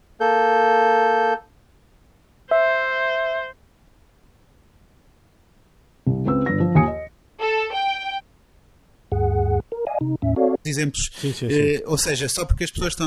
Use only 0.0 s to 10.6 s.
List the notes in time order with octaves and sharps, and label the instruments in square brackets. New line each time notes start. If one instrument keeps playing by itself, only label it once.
[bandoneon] A#3 A4 G6
[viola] C5 [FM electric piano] E5
[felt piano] C2
C#2 C4 B4 E6
G1 D4 B4 A#6
F3
D#2 D#3 F4 G#5 D#6 C#7
D#5
[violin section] A4
G5
[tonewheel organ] D2 G2 G#4 F#5
A#4
D5 D#5 F5 G#5
C3 D#4
D#2 A2 C#4 E5
C4 F#4 A4 C#5 D5 F5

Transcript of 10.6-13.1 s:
exemplos. Sim, sim, sim. Eh, ou seja, só porque as pessoas estão